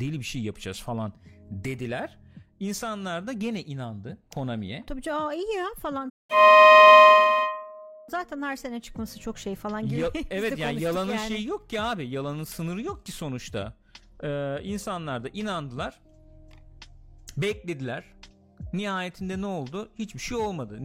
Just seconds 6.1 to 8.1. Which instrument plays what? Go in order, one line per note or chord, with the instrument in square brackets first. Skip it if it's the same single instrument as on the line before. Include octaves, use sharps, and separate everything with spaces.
[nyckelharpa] D#5 C6